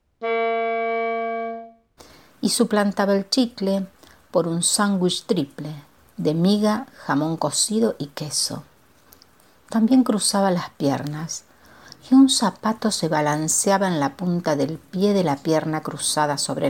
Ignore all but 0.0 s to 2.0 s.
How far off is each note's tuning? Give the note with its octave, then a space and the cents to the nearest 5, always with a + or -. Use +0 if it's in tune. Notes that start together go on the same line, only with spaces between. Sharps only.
A#3 -35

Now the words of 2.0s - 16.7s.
y suplantaba el chicle por un sándwich triple de miga, jamón cocido y queso. También cruzaba las piernas y un zapato se balanceaba en la punta del pie de la pierna cruzada sobre